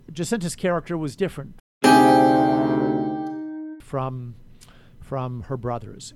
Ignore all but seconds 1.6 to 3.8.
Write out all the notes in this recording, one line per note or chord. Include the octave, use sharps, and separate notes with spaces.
D2 C3 C4 D#4 G4 G#4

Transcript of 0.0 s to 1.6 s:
Jacinta's character was different